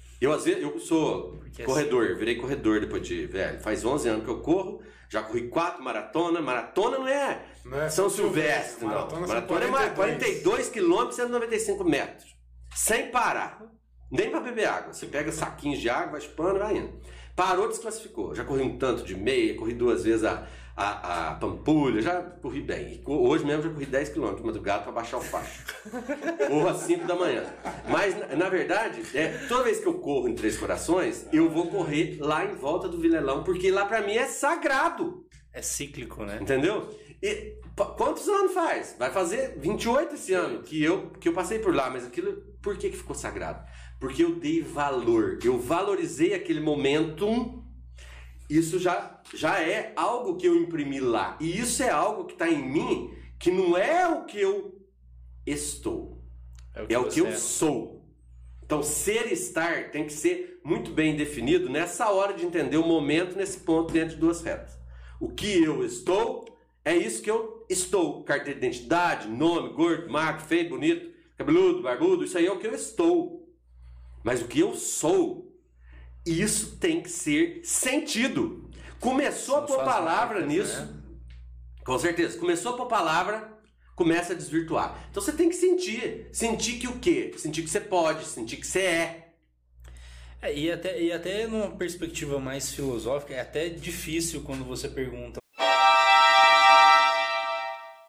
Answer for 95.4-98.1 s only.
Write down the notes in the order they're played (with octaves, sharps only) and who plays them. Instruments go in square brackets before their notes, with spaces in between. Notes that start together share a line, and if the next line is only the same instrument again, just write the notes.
[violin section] E5 G5 A#5 D6 E6